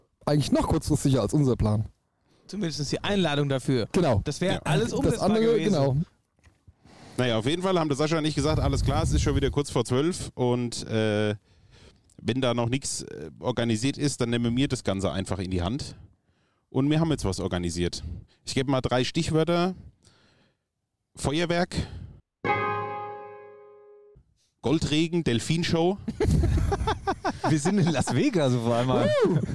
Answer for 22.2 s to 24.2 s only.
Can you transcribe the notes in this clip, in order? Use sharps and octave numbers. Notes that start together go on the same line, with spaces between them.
G#4 C5 C#5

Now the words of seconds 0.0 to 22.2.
eigentlich noch kurzfristiger als unser Plan. Zumindest die Einladung dafür. Genau. Das wäre Ja. alles Das umsetzbar andere, gewesen. genau. Naja, auf jeden Fall haben der Sascha und ich gesagt, alles klar, es ist schon wieder kurz vor zwölf und äh, wenn da noch nichts äh, organisiert ist, dann nehmen wir das Ganze einfach in die Hand. Und wir haben jetzt was organisiert. Ich gebe mal drei Stichwörter. Feuerwerk,